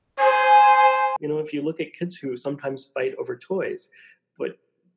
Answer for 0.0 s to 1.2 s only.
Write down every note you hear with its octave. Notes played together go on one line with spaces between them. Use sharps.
C5 G#5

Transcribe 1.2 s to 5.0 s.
You know if you look at kids who sometimes fight over toys but